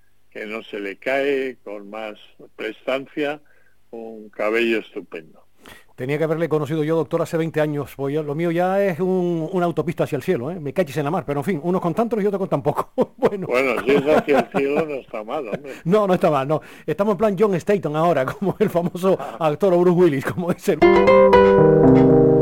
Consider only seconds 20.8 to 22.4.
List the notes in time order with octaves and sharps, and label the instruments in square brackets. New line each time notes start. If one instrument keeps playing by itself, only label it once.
[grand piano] G3 [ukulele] F4
[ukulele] B4
[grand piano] G3 [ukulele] C5
[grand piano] G3 [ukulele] B4
[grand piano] D#3
C3
D#3